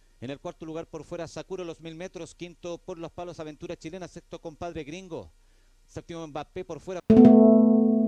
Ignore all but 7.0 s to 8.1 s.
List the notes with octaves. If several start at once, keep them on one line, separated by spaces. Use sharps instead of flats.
A3
B3
A3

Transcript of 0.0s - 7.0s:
En el cuarto lugar por fuera Sakuro los mil metros. Quinto por los palos Aventura Chilena. Sexto compadre Gringo. Séptimo Mbappé por fuera.